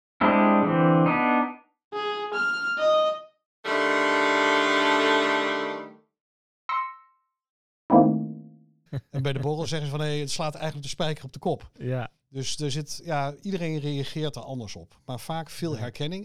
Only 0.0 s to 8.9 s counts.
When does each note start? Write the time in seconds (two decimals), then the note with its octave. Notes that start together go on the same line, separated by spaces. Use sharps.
0.21 G3 G#3 C4 D4 E4
0.63 D3 E3 C4
1.06 B3 D4 D#4
1.94 G#4
2.34 F6
2.79 D#5
3.65 D3 D#3 G3 A3
6.69 C6 E6 A#6 C#7
7.90 D#3 A3 A#3 C4 D#4 E4